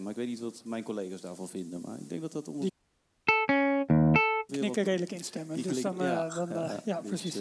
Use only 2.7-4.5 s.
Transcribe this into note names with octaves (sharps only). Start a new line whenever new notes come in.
A4
C#4
D#2
A4